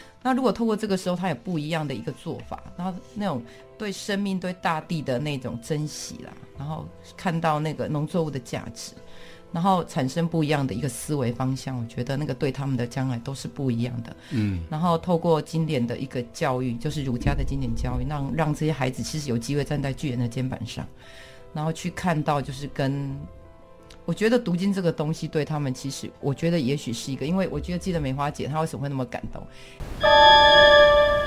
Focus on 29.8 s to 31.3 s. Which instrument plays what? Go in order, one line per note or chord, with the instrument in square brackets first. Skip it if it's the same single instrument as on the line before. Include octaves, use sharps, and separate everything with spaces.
[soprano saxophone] D5 [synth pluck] D#5 A5 [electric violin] G#6 A6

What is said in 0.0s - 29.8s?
那如果透过这个时候，他有不一样的一个做法，然后那种对生命、对大地的那种珍惜啦，然后看到那个农作物的价值，然后产生不一样的一个思维方向，我觉得那个对他们的将来都是不一样的。嗯，然后透过经典的一个教育，就是儒家的经典教育，让让这些孩子其实有机会站在巨人的肩膀上，然后去看到，就是跟我觉得读经这个东西对他们，其实我觉得也许是一个，因为我觉得记得梅花姐她为什么会那么感动。